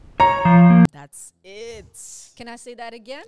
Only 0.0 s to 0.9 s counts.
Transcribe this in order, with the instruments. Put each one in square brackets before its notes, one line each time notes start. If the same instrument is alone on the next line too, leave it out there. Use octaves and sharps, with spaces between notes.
[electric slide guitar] C#5 [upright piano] A#5
[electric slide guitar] F3
A#3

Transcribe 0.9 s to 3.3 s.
That's it. Can I say that again?